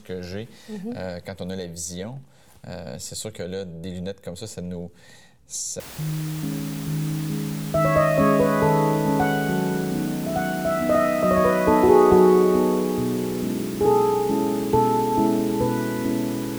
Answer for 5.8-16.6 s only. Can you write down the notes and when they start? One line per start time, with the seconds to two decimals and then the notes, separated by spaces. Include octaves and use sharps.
5.99 D#3
6.43 G#3 C#4
6.87 D#3
7.30 G#3 C#4
7.74 D#3 E5
7.85 C#5
7.96 D#5
8.18 G#3 C#4 C#5
8.40 B4
8.62 D#3 A4
9.05 G#3 C#4
9.20 F#5
9.49 F#3
9.92 B3 D#4
10.26 E5
10.36 F#3 F#5
10.65 E5
10.80 B3 D#4
10.90 D#5
10.95 E5
11.23 F#3 D#5
11.31 C#5
11.37 D#5
11.45 B4
11.67 B3 D#4 A4
11.83 F#4
11.88 G#4
12.11 F#3 F#4
12.55 B3 D#4
12.98 B2
13.42 G#3 C#4 E4
13.81 G#4
13.85 B2 A4
14.29 G#3 C#4 E4
14.73 B2 A4
15.17 G#3 C#4 E4
15.60 B2 B4
16.04 G#3 C#4 E4